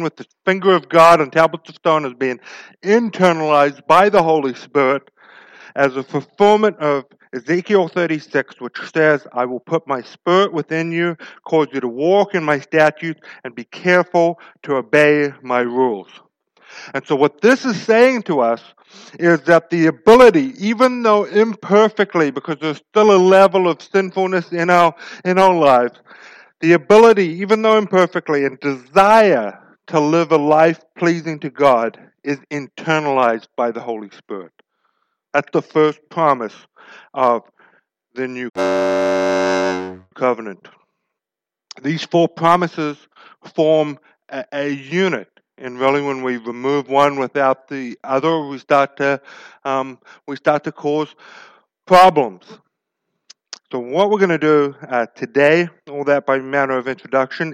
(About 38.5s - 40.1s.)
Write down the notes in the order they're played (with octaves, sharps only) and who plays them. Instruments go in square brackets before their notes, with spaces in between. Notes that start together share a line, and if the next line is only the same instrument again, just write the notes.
[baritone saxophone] F#2 [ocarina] D5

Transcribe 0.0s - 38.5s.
with the finger of God on tablets of stone is being internalized by the Holy Spirit as a fulfillment of Ezekiel 36, which says, I will put my spirit within you, cause you to walk in my statutes, and be careful to obey my rules. And so what this is saying to us is that the ability, even though imperfectly, because there's still a level of sinfulness in our, in our lives, The ability, even though imperfectly, and desire to live a life pleasing to God is internalized by the Holy Spirit. That's the first promise of the new